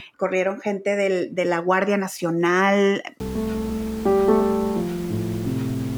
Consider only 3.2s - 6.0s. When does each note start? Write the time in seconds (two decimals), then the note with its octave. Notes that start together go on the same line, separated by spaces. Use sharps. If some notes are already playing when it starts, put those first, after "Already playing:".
Already playing: C2 A4
3.35 A3
3.70 A3
4.05 G3 A3 G4
4.28 A3 A4
4.40 A3
4.76 F3
5.10 A2
5.45 C3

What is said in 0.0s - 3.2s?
corrieron gente del, de la Guardia Nacional,